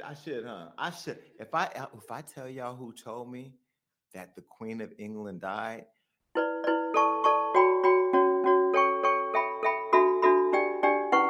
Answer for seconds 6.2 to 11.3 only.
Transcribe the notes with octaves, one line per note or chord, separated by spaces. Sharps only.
E4 B4 D5
E4 B4 D5
A4 D5 A5 C#6
A4 D5 A5 C#6
F#4 C#5 G5 B5
F#4 C#5 G5 B5
C#4 F#4 C#5
C#4 F#4 C#5
A4 C#5 G5 C#6
A4 C#5 G5 C#6
A4 E5 G5 B5
A4 E5 G5 B5
D4 F#4 A4 E5 B5
D4 F#4 A4 E5 B5
D4 G4 D5 G5
D4 G4 D5 G5
C#4 E4 B4 F#5 C#6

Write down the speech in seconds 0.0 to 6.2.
I should, huh? I should. If I if I tell y'all who told me that the Queen of England died,